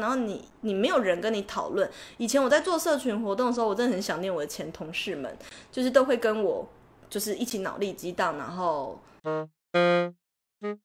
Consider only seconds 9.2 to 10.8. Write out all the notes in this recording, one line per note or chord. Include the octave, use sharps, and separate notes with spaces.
D#3
F3
G#3